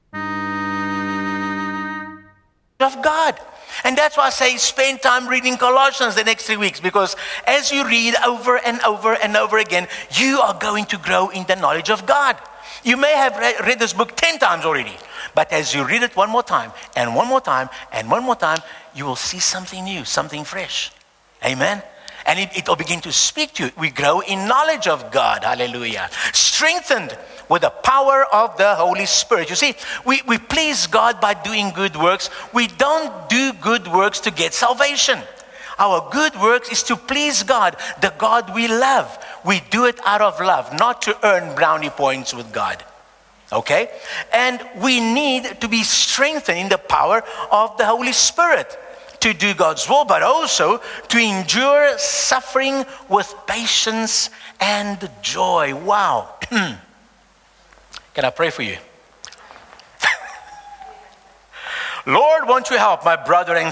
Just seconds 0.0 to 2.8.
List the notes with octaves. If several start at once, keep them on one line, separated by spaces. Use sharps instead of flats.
G2 D#4